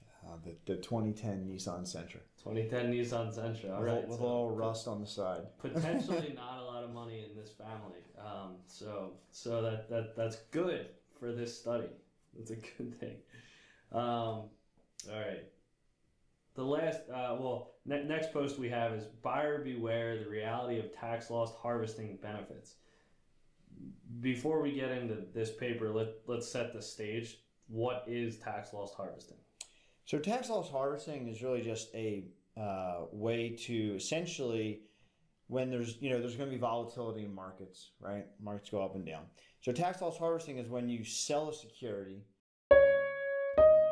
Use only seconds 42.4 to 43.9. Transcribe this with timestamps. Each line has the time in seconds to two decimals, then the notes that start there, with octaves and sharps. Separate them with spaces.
42.71 C#5
43.58 D#5